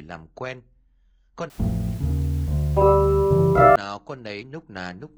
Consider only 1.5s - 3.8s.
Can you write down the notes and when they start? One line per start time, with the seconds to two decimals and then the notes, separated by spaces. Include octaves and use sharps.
1.59 A1 F2 A2
2.00 D#2 C#3
2.48 D2
2.77 G3 E6
3.30 F#2 C#3 E3
3.55 B1 C3 D#3 D5 E5 F5